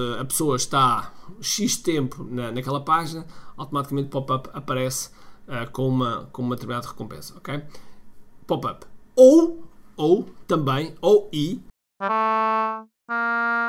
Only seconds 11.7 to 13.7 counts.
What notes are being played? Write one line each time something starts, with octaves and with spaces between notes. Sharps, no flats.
G3
A3
A#3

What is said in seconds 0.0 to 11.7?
a pessoa está X tempo na, naquela página, automaticamente o pop-up aparece com, uma, com uma determinada recompensa. Okay? Pop-up. Ou ou também, ou e,